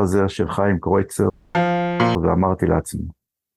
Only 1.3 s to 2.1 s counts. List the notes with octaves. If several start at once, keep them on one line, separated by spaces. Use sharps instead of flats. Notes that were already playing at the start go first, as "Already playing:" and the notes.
F3 F5
A#2